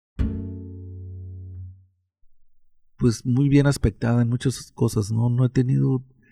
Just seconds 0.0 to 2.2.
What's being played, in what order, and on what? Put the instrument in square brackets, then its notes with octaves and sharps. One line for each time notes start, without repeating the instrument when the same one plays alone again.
[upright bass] F#2 A3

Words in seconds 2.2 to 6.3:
pues muy bien aspectada en muchas cosas, ¿no? No he tenido...